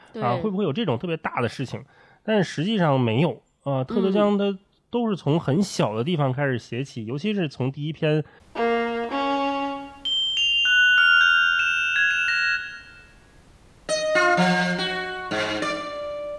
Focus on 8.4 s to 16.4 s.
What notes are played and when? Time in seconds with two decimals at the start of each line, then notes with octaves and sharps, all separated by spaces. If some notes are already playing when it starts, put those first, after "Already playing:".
8.55 A#3
9.11 C#4
10.05 G7
10.37 F7
10.65 F#6
10.98 F6
11.21 G6
11.59 E7
11.96 G#6
12.11 E7
12.28 A#6
13.89 D#5
14.15 F4
14.37 F3
14.78 F#4
15.31 G#2
15.62 D5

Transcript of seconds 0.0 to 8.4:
啊，会不会有这种特别大的事情？但是实际上没有啊。特德·江他都是从很小的地方开始写起，尤其是从第一篇